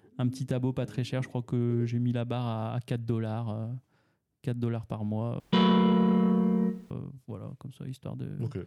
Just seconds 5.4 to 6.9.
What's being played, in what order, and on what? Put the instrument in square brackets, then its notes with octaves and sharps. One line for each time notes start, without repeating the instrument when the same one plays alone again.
[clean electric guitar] F#3 A3 A#3 B4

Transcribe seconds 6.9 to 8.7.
euh, voilà, comme ça, histoire de,